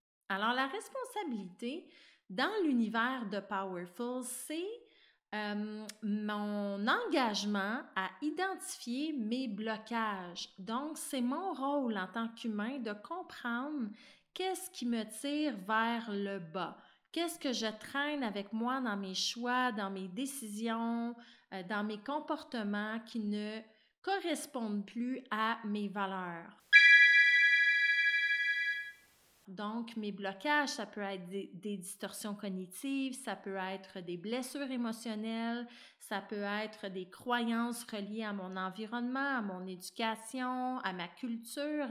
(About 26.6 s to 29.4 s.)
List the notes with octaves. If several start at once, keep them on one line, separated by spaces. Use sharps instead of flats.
G#6 B6 D7